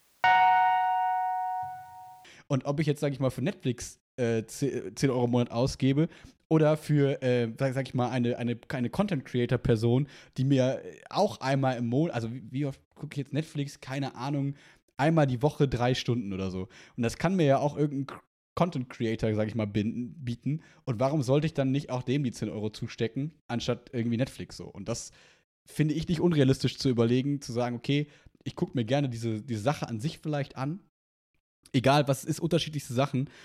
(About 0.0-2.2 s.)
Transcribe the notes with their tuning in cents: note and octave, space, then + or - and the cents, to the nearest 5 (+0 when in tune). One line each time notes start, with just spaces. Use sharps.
F#5 +0 A#5 +0